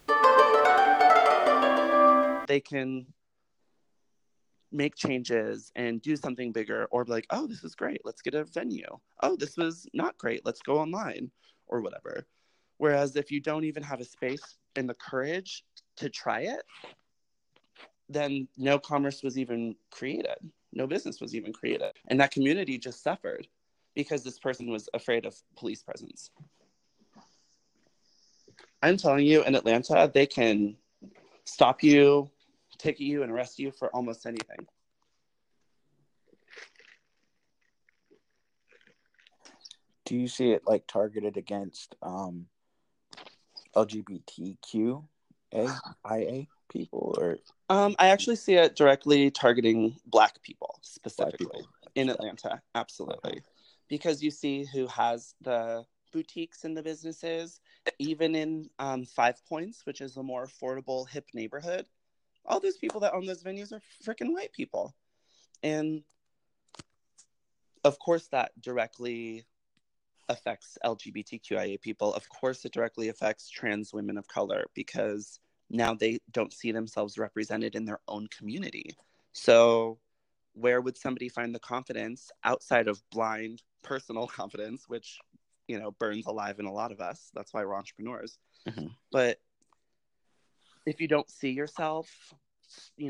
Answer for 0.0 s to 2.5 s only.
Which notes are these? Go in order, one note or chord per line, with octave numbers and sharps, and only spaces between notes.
A4 D5
B3 C5
A4 D5
F#4 E5
F#5
F#4
G5
D4
A4 F#5
E5
A4 F5
D5
F#4 D#5
C4 D5
E4 C#5
E4 D5
C4
E4
C4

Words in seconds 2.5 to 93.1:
they can make changes and do something bigger or be like oh this is great. Let's get a venue. Oh this was not great. Let's go online or whatever. Whereas if you don't even have a space and the courage to try it then no commerce was even created. No business was even created. And that community just suffered because this person was afraid of police presence. I'm telling you, in Atlanta, they can stop you, ticket you, and arrest you for almost anything. Do you see it like targeted against um, LGBTQ IA people, or um, I actually see it directly targeting Black people specifically Black people. in Atlanta. Absolutely. Okay. Because you see who has the boutiques and the businesses, even in um, Five Points, which is a more affordable, hip neighborhood. All those people that own those venues are freaking white people. And of course, that directly affects LGBTQIA people. Of course, it directly affects trans women of color because now they don't see themselves represented in their own community. So, where would somebody find the confidence outside of blind personal confidence, which, you know, burns alive in a lot of us? That's why we're entrepreneurs. Mm-hmm. But if you don't see yourself, you